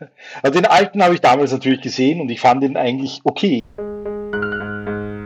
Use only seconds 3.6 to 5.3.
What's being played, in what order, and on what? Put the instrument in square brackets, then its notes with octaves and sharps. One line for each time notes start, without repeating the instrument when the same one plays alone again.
[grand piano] G#3
G#3
G#2 F#6
F6
F#6
G#2
G#2